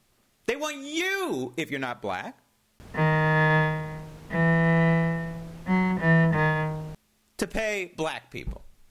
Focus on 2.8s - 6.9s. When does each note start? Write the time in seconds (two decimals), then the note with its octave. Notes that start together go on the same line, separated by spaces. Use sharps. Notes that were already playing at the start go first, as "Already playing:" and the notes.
2.96 D#3
4.31 E3
5.67 F#3
6.00 E3
6.34 D#3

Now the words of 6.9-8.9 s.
to pay black people.